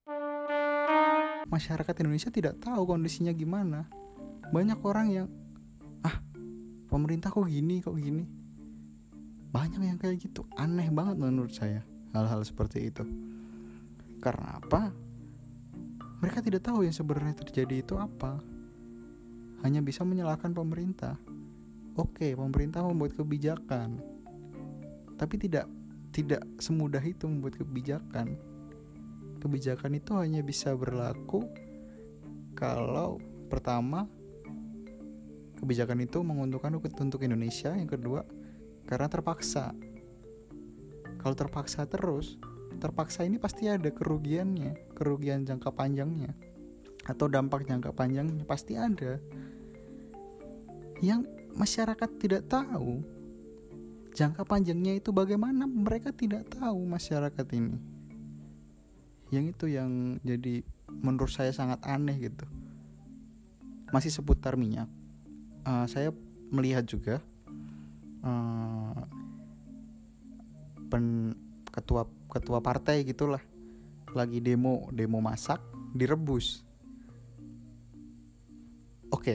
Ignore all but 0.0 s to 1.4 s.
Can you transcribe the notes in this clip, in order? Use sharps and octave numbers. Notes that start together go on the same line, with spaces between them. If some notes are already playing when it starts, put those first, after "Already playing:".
D4
D4
D#4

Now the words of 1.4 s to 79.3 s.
masyarakat Indonesia tidak tahu kondisinya gimana. Banyak orang yang ah pemerintah kok gini kok gini banyak yang kayak gitu aneh banget menurut saya hal-hal seperti itu karena apa mereka tidak tahu yang sebenarnya terjadi itu apa. Hanya bisa menyalahkan pemerintah. Oke, pemerintah membuat kebijakan. Tapi tidak tidak semudah itu membuat kebijakan. Kebijakan itu hanya bisa berlaku kalau pertama kebijakan itu menguntungkan untuk Indonesia, yang kedua karena terpaksa. Kalau terpaksa terus, terpaksa ini pasti ada kerugiannya, kerugian jangka panjangnya atau dampak jangka panjangnya pasti ada. Yang masyarakat tidak tahu jangka panjangnya itu bagaimana mereka tidak tahu masyarakat ini. Yang itu yang jadi menurut saya sangat aneh gitu. Masih seputar minyak. Uh, saya melihat juga uh, pen ketua ketua partai gitulah. Lagi demo demo masak direbus. Oke